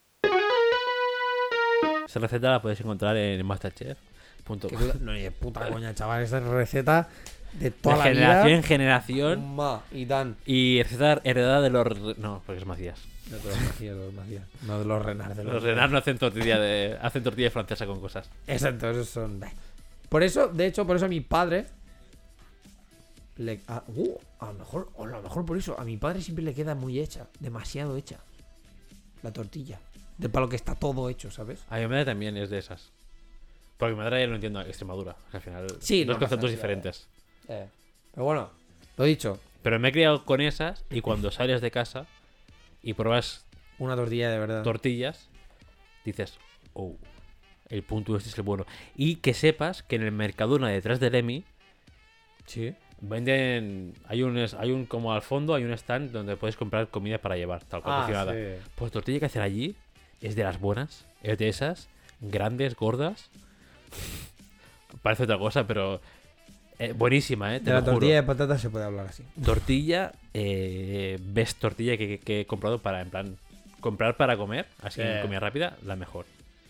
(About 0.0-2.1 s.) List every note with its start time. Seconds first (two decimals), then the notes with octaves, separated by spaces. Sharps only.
0.24 G#4
0.32 F#4
0.39 G#4
0.50 B4
0.56 A#4
0.72 B4
0.87 B4
1.51 A#4
1.82 D#4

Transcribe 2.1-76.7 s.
Esa receta la puedes encontrar en Masterchef. Punto. No, ni de puta coña, chaval. Esa es receta de De toda la generación vida. en generación. Ma, y tan. Y receta heredada de los. No, porque es Macías. De los Macías, de los Macías. No de los Renard, de los, Los Renard no hacen tortilla de. hacen tortilla francesa con cosas. Exacto, esos son. Por eso, de hecho, por eso mi padre. Le, a, uh, a lo mejor, o a lo mejor por eso, a mi padre siempre le queda muy hecha, demasiado hecha. La tortilla. Del palo que está todo hecho, ¿sabes? A mi madre también es de esas. Porque mi madre ya lo entiendo Extremadura. al final. Sí, dos no conceptos diferentes. Eh, Pero bueno, lo dicho, Pero me he criado con esas y cuando sales de casa y pruebas una tortilla de verdad. tortillas, dices, oh, el punto este es el bueno. Y que sepas que en el Mercadona detrás del EMI sí. Venden, hay un, hay un, como al fondo hay un stand donde puedes comprar comida para llevar, tal cual Ah, cocinada. sí. Pues tortilla que hacen allí es de las buenas, es de esas, grandes, gordas. Parece otra cosa, pero eh, buenísima, ¿eh? Te De la lo juro. tortilla de patatas se puede hablar así. Tortilla, eh, best tortilla que, que- que he comprado para, en plan, comprar para comer, así Sí. comida rápida, la mejor.